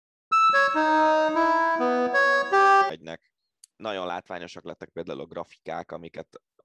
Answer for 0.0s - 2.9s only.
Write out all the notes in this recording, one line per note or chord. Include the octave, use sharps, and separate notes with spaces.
E6
C#5
D#4
E4
B3
C#5
G4